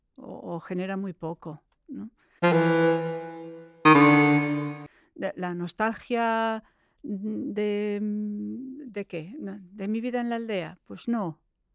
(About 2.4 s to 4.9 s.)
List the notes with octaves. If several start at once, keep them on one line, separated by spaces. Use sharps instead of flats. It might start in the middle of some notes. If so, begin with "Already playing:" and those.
F3
E3
D#3
D3